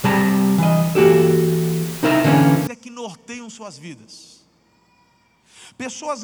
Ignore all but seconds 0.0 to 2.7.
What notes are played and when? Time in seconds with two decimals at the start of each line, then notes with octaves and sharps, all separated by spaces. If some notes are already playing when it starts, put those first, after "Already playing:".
0.04 C3 G3 A5 A#5
0.58 E3 D#5
0.95 E3 A#3 F#4 G4 A4
2.03 D#4 E4 A#4 E5 A#5
2.24 D3 E3 A#3 C4 C#4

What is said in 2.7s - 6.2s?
é que norteiam suas vidas pessoas